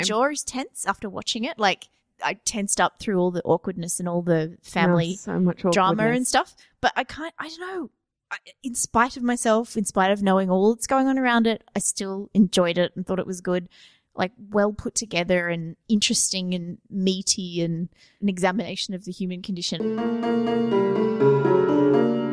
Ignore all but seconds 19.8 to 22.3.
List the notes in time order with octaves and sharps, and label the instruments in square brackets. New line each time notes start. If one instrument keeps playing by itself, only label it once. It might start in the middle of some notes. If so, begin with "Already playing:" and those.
Already playing: [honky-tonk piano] A3
A#3
A#3
A#3
G3
A3
C#3
F#3
D4
A#3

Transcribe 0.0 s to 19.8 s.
my jaw is tense after watching it. Like I tensed up through all the awkwardness and all the family Oh, so drama and stuff. But I can't. I don't know. I, in spite of myself, in spite of knowing all that's going on around it, I still enjoyed it and thought it was good. Like well put together and interesting and meaty and an examination of the human condition.